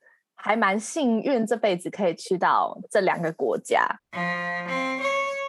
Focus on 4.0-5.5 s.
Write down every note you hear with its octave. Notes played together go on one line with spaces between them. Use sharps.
F3
C4
C#5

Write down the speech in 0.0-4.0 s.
还蛮幸运，这辈子可以去到这两个国家，